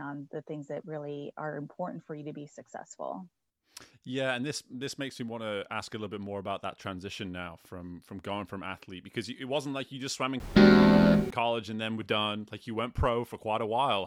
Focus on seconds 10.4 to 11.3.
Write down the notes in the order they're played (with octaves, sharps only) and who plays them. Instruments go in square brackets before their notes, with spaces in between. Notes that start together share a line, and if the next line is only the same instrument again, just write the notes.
[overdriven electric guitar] E2 [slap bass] G#3 [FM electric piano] A#3 F#4 G4 [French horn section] C4 D4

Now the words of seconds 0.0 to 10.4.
on the things that really are important for you to be successful. Yeah, and this this makes me want to ask a little bit more about that transition now from from going from athlete because it wasn't like you just swam in